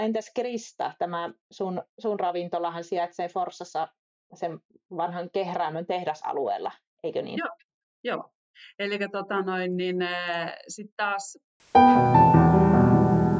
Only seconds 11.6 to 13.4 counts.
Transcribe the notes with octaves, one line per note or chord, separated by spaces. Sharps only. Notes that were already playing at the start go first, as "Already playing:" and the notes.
B3 G5
B2
E2 A5
E2
G3
B2
E2
E2